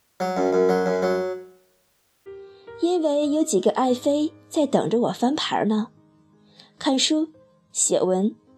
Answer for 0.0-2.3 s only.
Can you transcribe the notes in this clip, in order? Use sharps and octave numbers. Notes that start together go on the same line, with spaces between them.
F#3
F#2
F#2
F#3
F#2
F#3